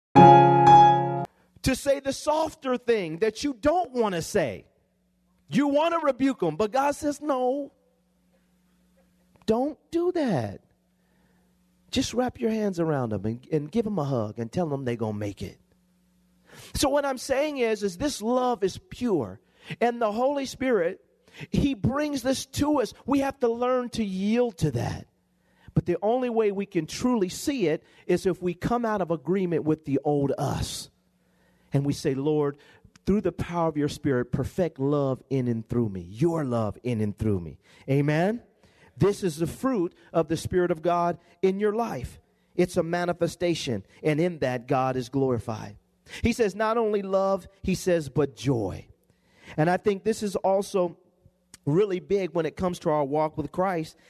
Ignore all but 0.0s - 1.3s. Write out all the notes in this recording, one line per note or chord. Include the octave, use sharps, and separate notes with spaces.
C#3 F3 G#5
G#5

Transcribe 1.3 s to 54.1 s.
to say the softer thing that you don't want to say you want to rebuke them, but God says, no. Don't do that. Just wrap your hands around them and, and give them a hug and tell them they're going to make it. So what I'm saying is, is this love is pure. And the Holy Spirit, He brings this to us. We have to learn to yield to that. But the only way we can truly see it is if we come out of agreement with the old us. And we say, Lord, through the power of your spirit, perfect love in and through me, your love in and through me. Amen. This is the fruit of the Spirit of God in your life. It's a manifestation, and in that, God is glorified. He says, not only love, he says, but joy. And I think this is also really big when it comes to our walk with Christ.